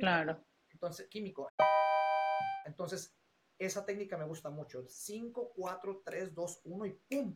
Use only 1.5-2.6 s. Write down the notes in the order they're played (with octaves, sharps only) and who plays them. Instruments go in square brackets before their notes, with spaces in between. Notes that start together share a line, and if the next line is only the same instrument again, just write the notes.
[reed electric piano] D#5 B5 [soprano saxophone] G5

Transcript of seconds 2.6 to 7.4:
Entonces, esa técnica me gusta mucho. 5, 4, 3, 2, 1 y ¡pum!